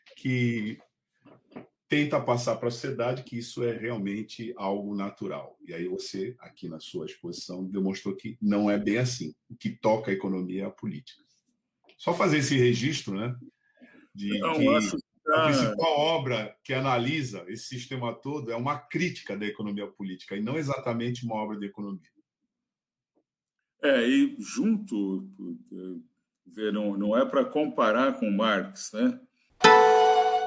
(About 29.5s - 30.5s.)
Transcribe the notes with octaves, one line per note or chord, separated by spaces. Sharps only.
A4 B4 F#5